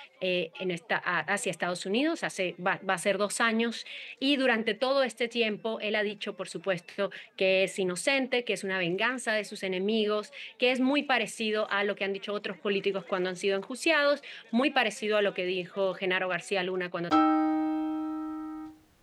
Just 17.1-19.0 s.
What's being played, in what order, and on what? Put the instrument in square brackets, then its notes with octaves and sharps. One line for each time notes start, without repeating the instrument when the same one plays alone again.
[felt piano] D#4 G5 E6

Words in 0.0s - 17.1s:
eh, en esta, hacia Estados Unidos, hace, va, a ser dos años, y durante todo este tiempo él ha dicho, por supuesto, que es inocente, que es una venganza de sus enemigos, que es muy parecido a lo que han dicho otros políticos cuando han sido enjuiciados, muy parecido a lo que dijo Genaro García Luna cuando